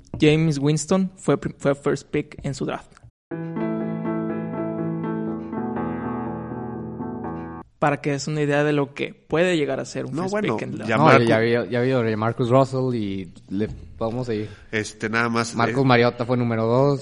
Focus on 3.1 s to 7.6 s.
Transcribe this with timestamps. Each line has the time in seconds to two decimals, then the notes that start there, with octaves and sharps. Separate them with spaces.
3.31 E3
3.56 A3 E4
3.80 E3
4.05 A3 E4
4.30 E3
4.53 A3 E4
4.78 E3
5.03 A3 E4
5.27 E2
5.52 B2 A3
5.76 E2
6.01 B2 A3
6.26 E2
6.50 B2 A3
6.75 E2
6.99 B2 A3
7.24 E2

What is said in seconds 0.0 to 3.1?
James Winston fue, fue first pick en su draft.